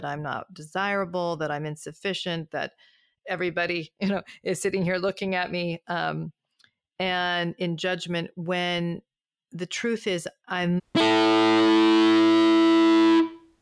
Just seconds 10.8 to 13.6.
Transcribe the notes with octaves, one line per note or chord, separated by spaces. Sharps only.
E4 A4